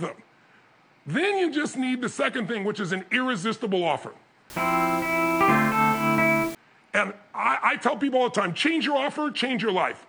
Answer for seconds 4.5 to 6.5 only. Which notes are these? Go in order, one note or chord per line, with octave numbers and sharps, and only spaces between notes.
F3 C4 E4
E4
G4
D3 A3 C4 F4
A4
E4
E4